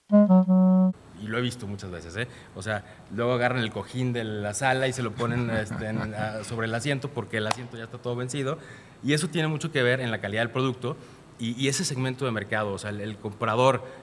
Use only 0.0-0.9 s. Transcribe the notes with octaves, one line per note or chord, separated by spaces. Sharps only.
G#3
F#3
F#3